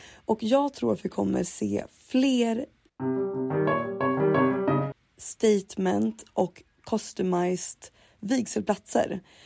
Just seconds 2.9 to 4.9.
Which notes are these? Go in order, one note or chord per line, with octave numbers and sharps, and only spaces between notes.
C3
G3
C3
D#3 G3
A#2 C#5
G3
C3 C#5
D#3 G3
C3 C#5
G3
C#3 D#5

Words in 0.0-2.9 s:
och jag tror att vi kommer se fler